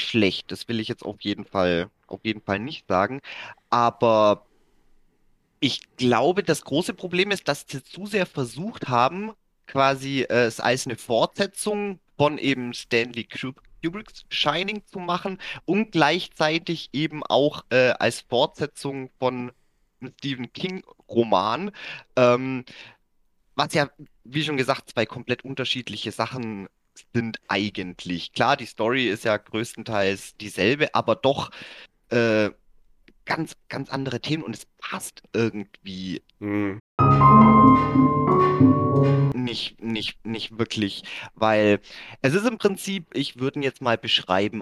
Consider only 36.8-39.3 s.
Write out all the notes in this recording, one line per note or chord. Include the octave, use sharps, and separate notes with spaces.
C#2 D#6
C6
A3
C6
D3
D3
F#3 C#6
D3
C#3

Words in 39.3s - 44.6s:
nicht, nicht, nicht wirklich, weil es ist im Prinzip, ich würde ihn jetzt mal beschreiben